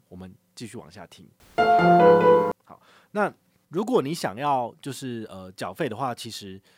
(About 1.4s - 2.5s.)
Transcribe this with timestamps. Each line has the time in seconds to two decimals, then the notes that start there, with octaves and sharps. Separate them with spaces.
1.58 A3 F5
1.78 F3 F5
1.99 G#2 B4
2.20 A3 B4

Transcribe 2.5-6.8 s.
好，那。如果你想要就是呃缴费的话，其实